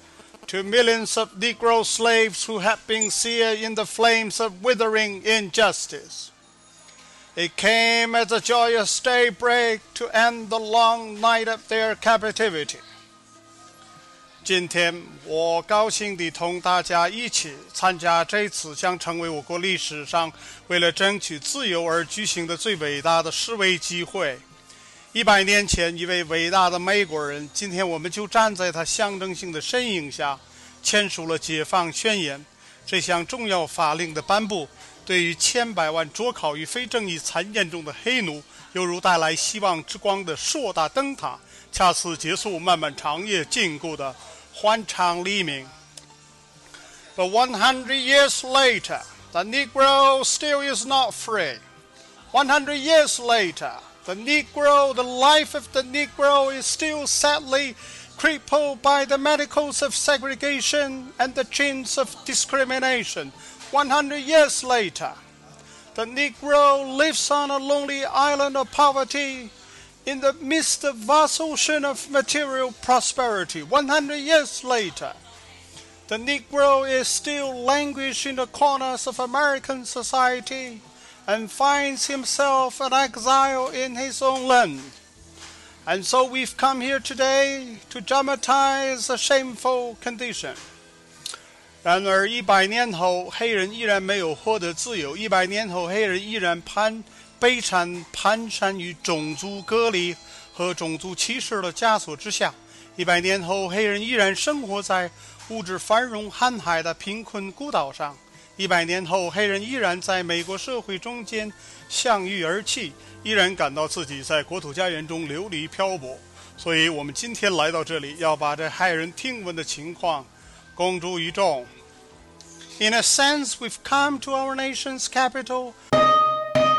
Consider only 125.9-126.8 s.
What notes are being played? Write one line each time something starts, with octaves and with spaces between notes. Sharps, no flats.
D#5
D#5